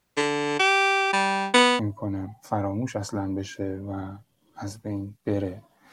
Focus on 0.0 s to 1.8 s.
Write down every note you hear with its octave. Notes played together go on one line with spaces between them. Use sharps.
D3
G4
G3
B3